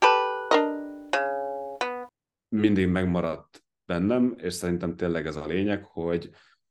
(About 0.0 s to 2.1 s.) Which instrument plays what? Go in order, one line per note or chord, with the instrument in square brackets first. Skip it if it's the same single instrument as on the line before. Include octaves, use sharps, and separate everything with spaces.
[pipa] G4 A4 B4
[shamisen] D4 A#4 D#5
[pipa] C#3
B3